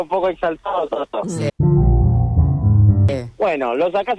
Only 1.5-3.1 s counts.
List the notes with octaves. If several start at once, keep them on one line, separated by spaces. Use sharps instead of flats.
D3 F3
A#1 G3
A#1 E2
E2 C#3
G#2
G2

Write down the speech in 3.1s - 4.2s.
Bueno, lo sacás